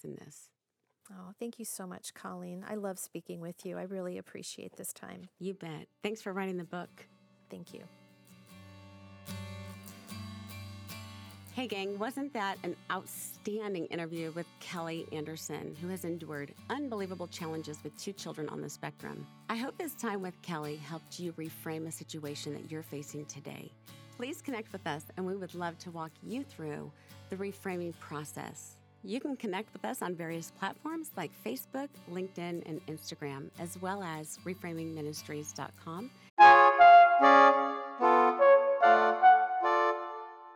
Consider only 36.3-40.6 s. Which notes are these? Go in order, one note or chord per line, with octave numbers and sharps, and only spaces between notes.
F4 G#4 C#5 G#5
F5
C#4 G#4 D5
B3 F4 A4
C#5
A3 F4 A4 D5 F5 F#5
F#5
F4 A4 D5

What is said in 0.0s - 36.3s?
in this. Oh, thank you so much, Colleen. I love speaking with you. I really appreciate this time. You bet. Thanks for writing the book. Thank you. Hey, gang, wasn't that an outstanding interview with Kelly Anderson, who has endured unbelievable challenges with two children on the spectrum? I hope this time with Kelly helped you reframe a situation that you're facing today. Please connect with us, and we would love to walk you through the reframing process. You can connect with us on various platforms like Facebook, LinkedIn, and Instagram, as well as reframingministries.com,